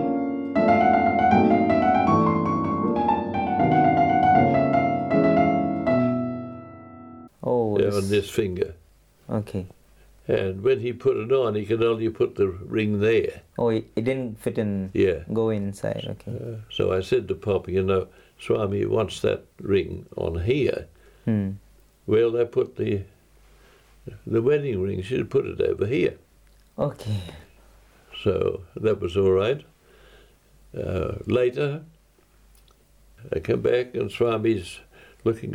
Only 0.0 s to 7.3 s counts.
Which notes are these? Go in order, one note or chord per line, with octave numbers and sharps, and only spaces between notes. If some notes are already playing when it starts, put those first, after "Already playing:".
Already playing: D3 F3 A#3 C#4 F5
F3 A3 D4 E5
F5
F#5
F5
F5
F#5
A#2 F#3 A3 C4 D#4 G5
F5
E5
F#5
G5
E3 A3 D4 C#6
C6
C#6
C#6
F3 A#3 D4
G#5
A5
G5
F#5
C3 D#3 F#3 B3 D#4 F5
F#5
F5
F5
F#5
F#5
C#3 F3 A#3 C#4 F5
E5
F5
E3 G#3 C#4 E5
E5
F5
B2 E5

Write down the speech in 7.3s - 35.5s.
Oh, uh, on this finger. Okay. And when he put it on, he could only put the ring there. Oh, it, it didn't fit in, Yeah. go inside. Okay. Uh, so I said to Poppy, you know, Swami wants that ring on here. Hmm. Well, I put the the wedding ring. She put it over here. Okay. So that was all right. Uh, later, I come back and Swami's looking